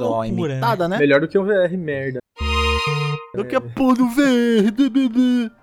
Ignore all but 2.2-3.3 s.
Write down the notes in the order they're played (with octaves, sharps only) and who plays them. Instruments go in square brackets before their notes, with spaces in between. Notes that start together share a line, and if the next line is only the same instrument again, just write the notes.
[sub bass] D2 [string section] A#4 C6 D#6
[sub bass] D3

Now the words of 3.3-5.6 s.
Do né? que a pô do bebê.